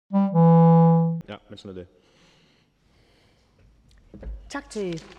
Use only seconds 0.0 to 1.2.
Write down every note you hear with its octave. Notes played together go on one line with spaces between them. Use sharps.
G3
E3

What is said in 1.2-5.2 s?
Ja, men sådan er det. Tak til